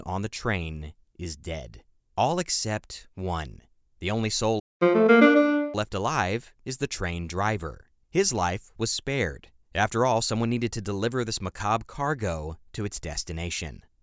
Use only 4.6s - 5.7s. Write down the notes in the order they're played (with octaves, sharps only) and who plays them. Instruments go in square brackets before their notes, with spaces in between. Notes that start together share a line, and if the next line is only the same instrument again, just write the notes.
[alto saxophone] F3
A3
A#3
D4
D4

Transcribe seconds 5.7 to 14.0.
left alive is the train driver. His life was spared. After all, someone needed to deliver this macabre cargo to its destination.